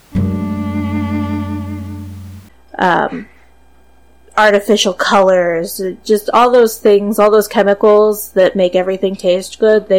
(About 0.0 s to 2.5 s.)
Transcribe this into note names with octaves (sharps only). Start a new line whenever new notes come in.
F#2 G#3 A3 D4